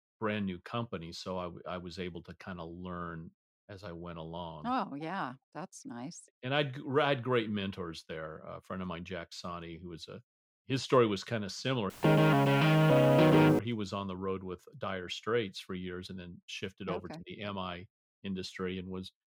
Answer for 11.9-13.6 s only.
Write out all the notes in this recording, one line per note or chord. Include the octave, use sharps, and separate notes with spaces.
D#3 G#3 C#4
D#3
C#3
C#3
D#3
C#3 B3 D#4
D#3 F#3 B3
G#2 D#3